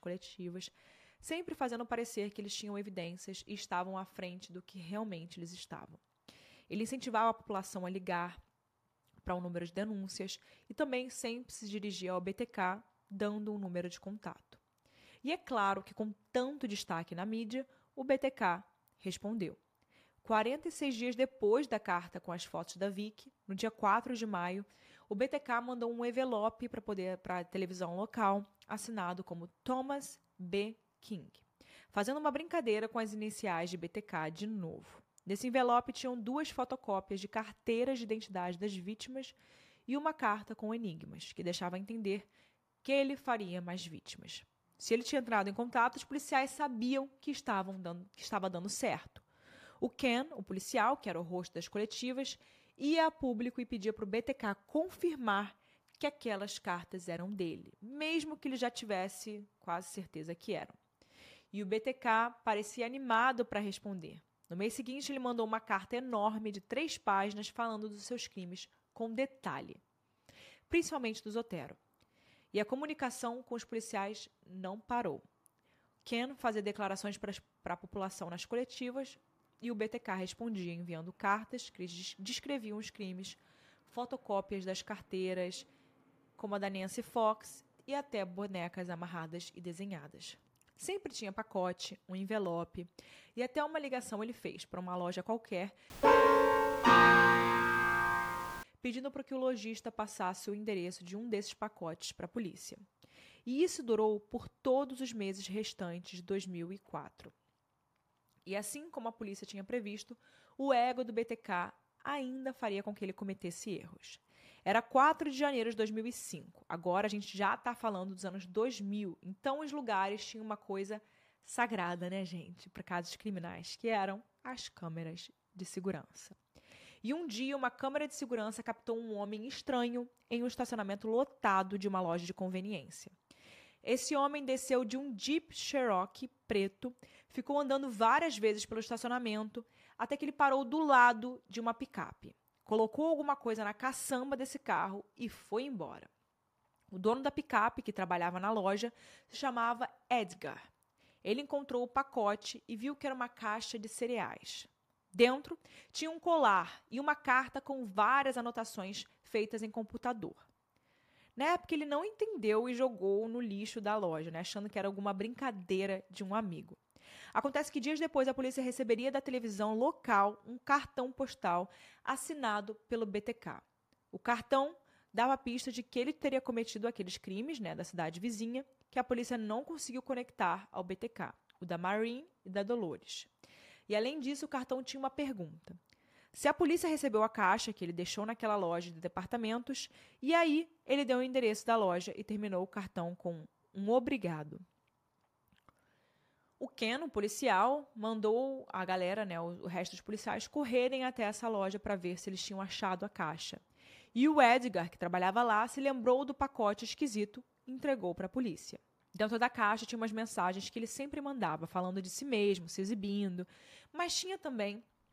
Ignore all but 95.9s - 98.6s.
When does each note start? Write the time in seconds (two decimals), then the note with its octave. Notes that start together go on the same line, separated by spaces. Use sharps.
96.03 C#4 A4 A#4 C5
96.84 A#2 F3 A#3 A#5 D6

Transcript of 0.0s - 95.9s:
coletivas, sempre fazendo parecer que eles tinham evidências e estavam à frente do que realmente eles estavam. Ele incentivava a população a ligar para um número de denúncias e também sempre se dirigia ao BTK dando um número de contato. E é claro que, com tanto destaque na mídia, o BTK respondeu. 46 dias depois da carta com as fotos da Vicky, no dia 4 de maio, o BTK mandou um envelope para poder para a televisão local, assinado como Thomas B. King, fazendo uma brincadeira com as iniciais de BTK de novo. Nesse envelope tinham duas fotocópias de carteiras de identidade das vítimas e uma carta com enigmas, que deixava entender que ele faria mais vítimas. Se ele tinha entrado em contato, os policiais sabiam que, estavam dando, que estava dando certo. O Ken, o policial, que era o rosto das coletivas, ia a público e pedia para o BTK confirmar que aquelas cartas eram dele, mesmo que ele já tivesse quase certeza que eram. E o BTK parecia animado para responder. No mês seguinte, ele mandou uma carta enorme de três páginas falando dos seus crimes com detalhe, principalmente do Zotero. E a comunicação com os policiais não parou. Ken fazia declarações para a população nas coletivas e o BTK respondia enviando cartas que descreviam os crimes, fotocópias das carteiras, como a da Nancy Fox, e até bonecas amarradas e desenhadas. Sempre tinha pacote, um envelope e até uma ligação ele fez para uma loja qualquer